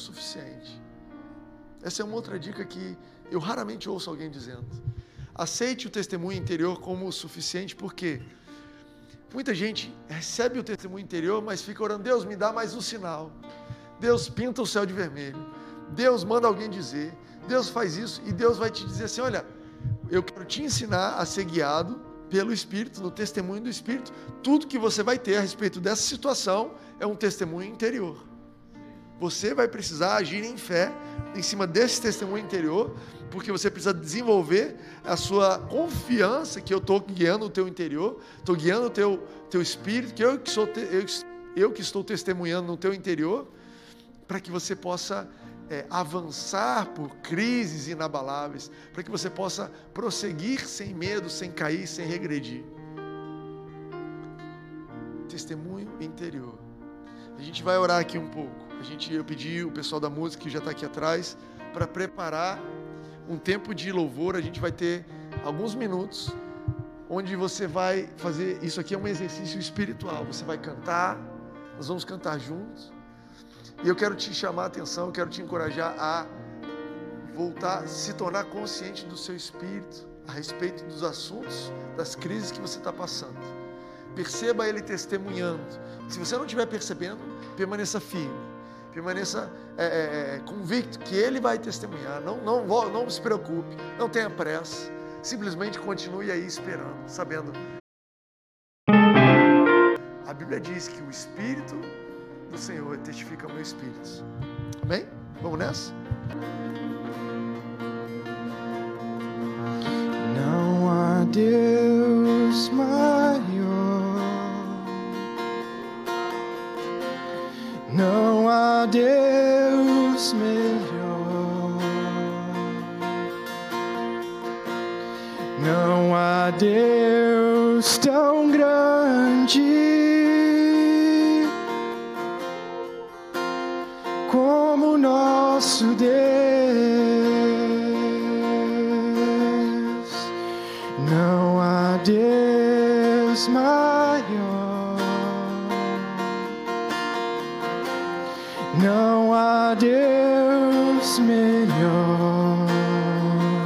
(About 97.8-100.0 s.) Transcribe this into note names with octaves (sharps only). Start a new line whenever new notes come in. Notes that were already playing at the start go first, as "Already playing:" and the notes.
G#3 A4
C2 D3 C4 G4 E5 G#5
D4 F4 C5 E5
F4 A#4